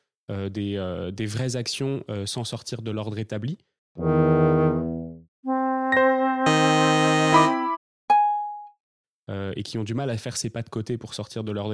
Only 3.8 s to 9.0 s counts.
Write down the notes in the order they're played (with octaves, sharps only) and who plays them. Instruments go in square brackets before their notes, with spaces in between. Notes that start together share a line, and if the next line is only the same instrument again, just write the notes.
[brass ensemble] E2 [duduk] D#3
[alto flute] C4
[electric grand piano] C5 A#6
[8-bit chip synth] D#3 D#5
[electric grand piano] E4 B5 D6
[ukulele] G#5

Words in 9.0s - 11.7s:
et qui ont du mal à faire ses pas de côté pour sortir de l'ordre